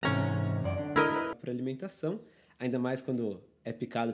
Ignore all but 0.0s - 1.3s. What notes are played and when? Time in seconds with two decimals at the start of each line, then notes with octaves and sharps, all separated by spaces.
0.03 G#2 C3 E3 C#4 A#5
0.64 F#2 D5
0.78 D3
0.96 E4 A#4 D#5
1.16 B4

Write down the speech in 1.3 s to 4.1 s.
por alimentação, ainda mais quando é picado